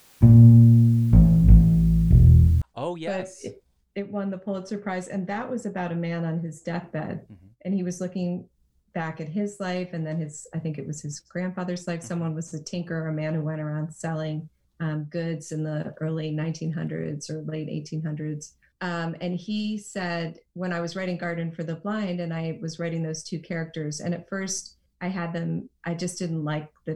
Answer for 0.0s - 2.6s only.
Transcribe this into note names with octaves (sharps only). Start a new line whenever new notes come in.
A#2
A1
A1
E1